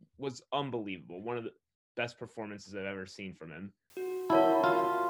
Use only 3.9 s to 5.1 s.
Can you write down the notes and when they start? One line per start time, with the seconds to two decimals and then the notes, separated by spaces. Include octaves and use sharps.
3.97 F#4
4.30 E4 A#4 C#5 F#5 A5
4.64 F4 F#4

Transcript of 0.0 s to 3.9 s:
was unbelievable. One of the best performances I've ever seen from him.